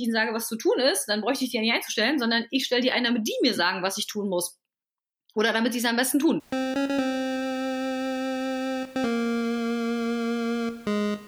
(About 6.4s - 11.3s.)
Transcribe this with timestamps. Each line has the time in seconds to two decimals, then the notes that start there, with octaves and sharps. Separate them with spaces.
6.52 C4
6.76 C#4
6.89 C#4
6.98 C4
8.96 C4
9.04 A#3
10.87 G#3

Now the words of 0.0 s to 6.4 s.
ihnen sage, was zu tun ist, dann bräuchte ich die ja nicht einzustellen, sondern ich stelle die ein, damit die mir sagen, was ich tun muss. Oder damit sie es am besten tun.